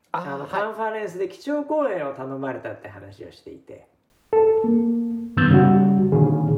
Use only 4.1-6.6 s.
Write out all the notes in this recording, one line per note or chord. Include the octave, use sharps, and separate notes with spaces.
A4
A#3
G2 D#3 B3 E6 G6 A6
C#3 G3 F#4
A#2 D3 D#3 G#4